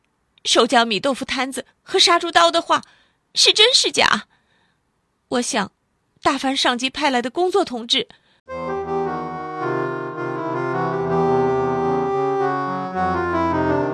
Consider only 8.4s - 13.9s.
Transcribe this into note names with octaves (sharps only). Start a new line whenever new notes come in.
E2 C5
G4
E2
G4
D#3 F#4
D#3
C3 F4
D#3
C3 F4
E4
C3
F4
E3 F#4
G4
E2
G4
C3
E2
C#3
C#3
C#3 F#4
F#3
F2 F#4
F4
F2
E4
C3 D#4
D4
D#3